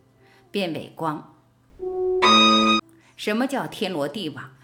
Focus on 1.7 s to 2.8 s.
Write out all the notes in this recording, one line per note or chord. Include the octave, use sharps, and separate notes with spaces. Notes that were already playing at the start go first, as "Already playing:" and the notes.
F#4
A2 D#6